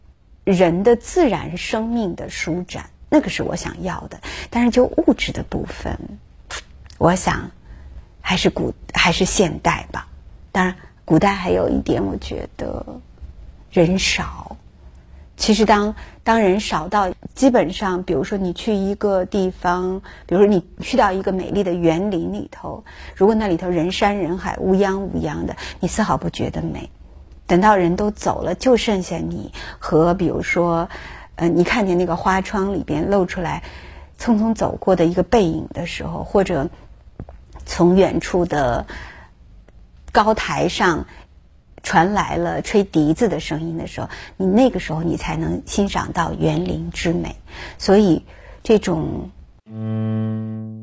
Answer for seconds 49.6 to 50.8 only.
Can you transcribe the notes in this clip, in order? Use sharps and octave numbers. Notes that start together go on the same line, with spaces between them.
A2